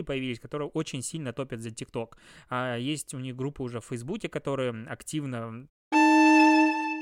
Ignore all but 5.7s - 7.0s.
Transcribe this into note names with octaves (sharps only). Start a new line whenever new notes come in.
D#4 A5